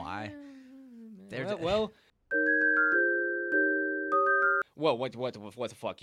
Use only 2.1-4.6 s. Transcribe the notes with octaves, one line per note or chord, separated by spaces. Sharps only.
D#4 A#4 C#5 G6
G#6
G6
F6
F4 G#4 C5 G6
D#4 G4 A#4 C#5 G6
G4 C#5 D#6
G6
F6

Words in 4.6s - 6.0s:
Well, what what what the fuck?